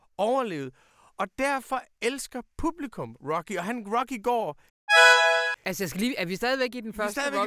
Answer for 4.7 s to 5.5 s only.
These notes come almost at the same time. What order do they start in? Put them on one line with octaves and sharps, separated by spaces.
G#5 E5 B4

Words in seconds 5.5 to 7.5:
Altså, jeg skal lige, er vi stadigvæk i den Vi er første stadigvæk i Rocky?